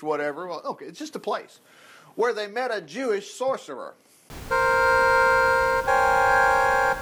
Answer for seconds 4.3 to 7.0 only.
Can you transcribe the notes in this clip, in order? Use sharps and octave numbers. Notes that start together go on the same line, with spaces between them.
A#4 C5
A#4 C5 C#5 G5 G#5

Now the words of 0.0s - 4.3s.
whatever. Well, okay, it's just a place where they met a Jewish sorcerer.